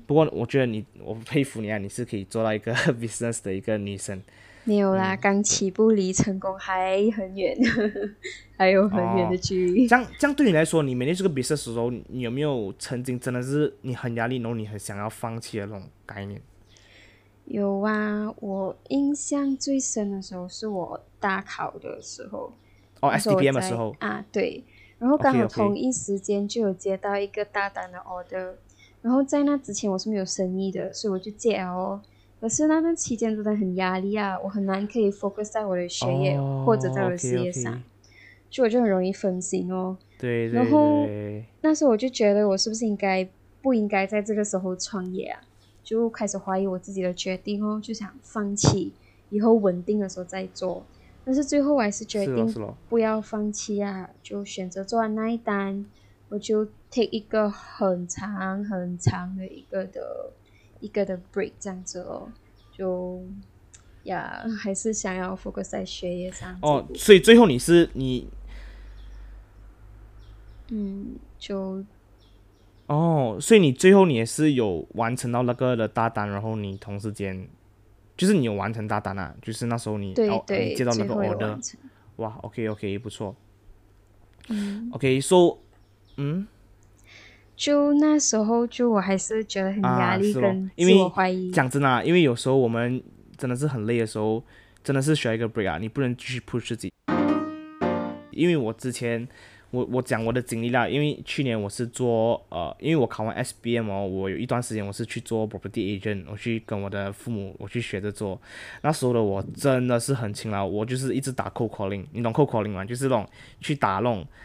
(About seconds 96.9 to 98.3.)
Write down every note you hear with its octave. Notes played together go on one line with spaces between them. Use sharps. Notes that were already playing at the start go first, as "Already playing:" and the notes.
G2 F3 A#3 D#4
D4
D#4
G2 F3 A#3 D4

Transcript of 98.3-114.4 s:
因为我之前 我我讲我的经历啦，因为去年我是做呃，因为我考完 SBM 哦，我有一段时间我是去做 property agent，我去跟我的父母我去学着做。那时候的我真的是很勤劳，我就是一直打 cold calling，你懂 cold calling 吗？就是那种去打那种